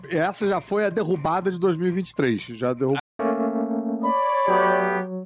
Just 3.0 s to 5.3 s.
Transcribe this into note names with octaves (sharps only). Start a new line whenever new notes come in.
A3 A#3 C#4
C#5 D5 B5
F#3 A3 B3 G4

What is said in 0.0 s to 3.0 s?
Essa já foi a derrubada de 2023. Já derrubou.